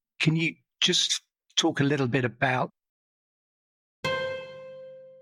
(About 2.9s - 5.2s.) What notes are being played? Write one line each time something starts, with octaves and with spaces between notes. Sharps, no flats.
C5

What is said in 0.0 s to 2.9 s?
Can you just talk a little bit about